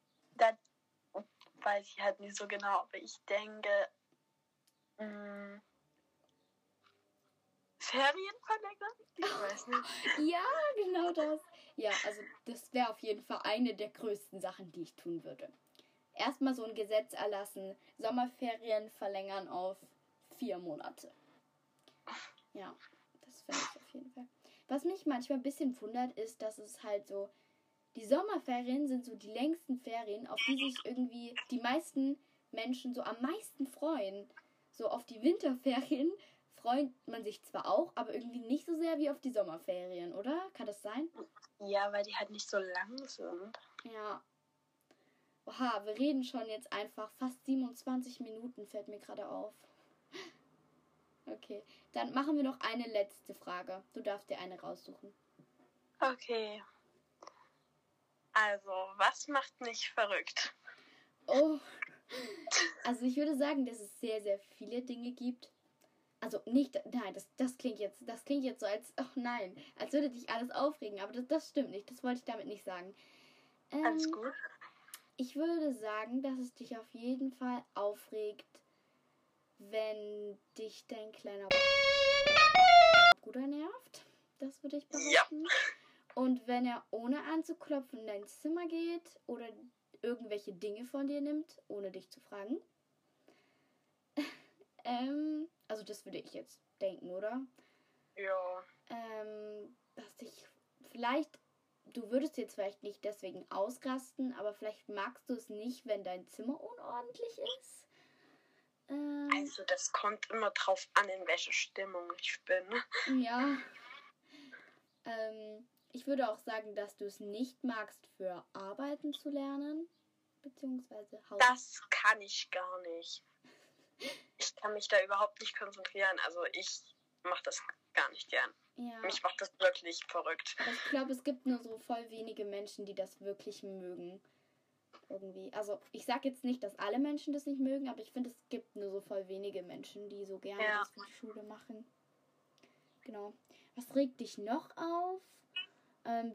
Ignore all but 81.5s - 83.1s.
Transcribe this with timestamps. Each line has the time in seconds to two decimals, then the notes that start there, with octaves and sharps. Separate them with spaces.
81.51 C#5
82.27 D5
82.36 D#5
82.55 F#5
82.68 F5
82.81 E5
82.94 F5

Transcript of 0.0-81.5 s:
da weiß ich halt nicht so genau, aber ich denke, mh, Ferien verlängern? Ich weiß nicht. Ja, genau das. Ja, also das wäre auf jeden Fall eine der größten Sachen, die ich tun würde. Erstmal so ein Gesetz erlassen, Sommerferien verlängern auf vier Monate. Ja, das finde ich auf jeden Fall. Was mich manchmal ein bisschen wundert, ist, dass es halt so, die Sommerferien sind so die längsten Ferien, auf die sich irgendwie die meisten Menschen so am meisten freuen. So auf die Winterferien freut man sich zwar auch, aber irgendwie nicht so sehr wie auf die Sommerferien, oder? Kann das sein? Ja, weil die halt nicht so lang sind. Ja. Oha, wir reden schon jetzt einfach fast 27 Minuten, fällt mir gerade auf. Okay, dann machen wir noch eine letzte Frage. Du darfst dir eine raussuchen. Okay. Also, was macht mich verrückt? Oh. Also ich würde sagen, dass es sehr, sehr viele Dinge gibt. Also nicht, nein, das, das klingt jetzt, das klingt jetzt so als, oh nein, als würde dich alles aufregen, aber das, das stimmt nicht, das wollte ich damit nicht sagen. Ähm, Alles gut? Ich würde sagen, dass es dich auf jeden Fall aufregt, wenn dich dein kleiner